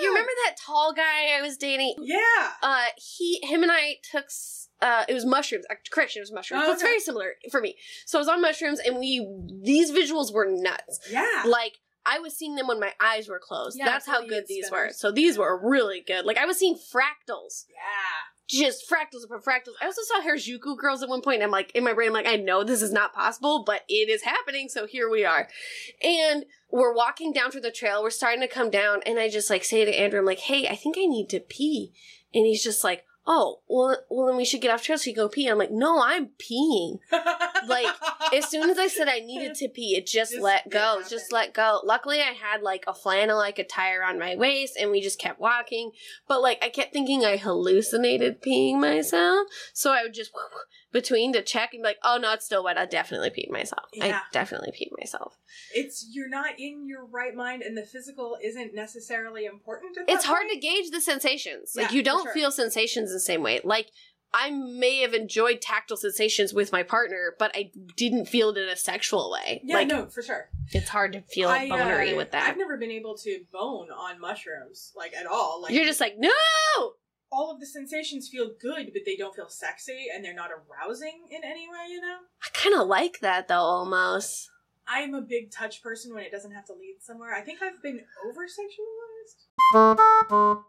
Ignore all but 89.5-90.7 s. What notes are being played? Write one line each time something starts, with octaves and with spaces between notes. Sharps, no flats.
C6
A3
A4
G#3